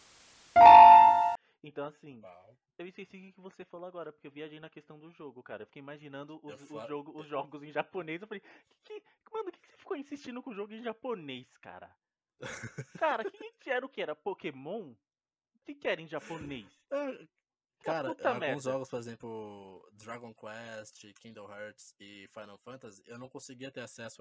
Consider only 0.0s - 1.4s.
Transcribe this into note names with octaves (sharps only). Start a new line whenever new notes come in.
F5 A5 A#5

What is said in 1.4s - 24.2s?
Então, assim, Bal. eu esqueci o que você falou agora, porque eu viajei na questão do jogo, cara. Eu fiquei imaginando os, Eu os fa- jogo- os jogos em japonês. Eu falei, que, que- mano, por que, que você ficou insistindo com o jogo em japonês, cara? Cara, o que era o que? Era Pokémon? O que, que era em japonês? É, Cara, alguns merda. jogos, por exemplo, Dragon Quest, Kingdom Hearts e Final Fantasy, eu não conseguia ter acesso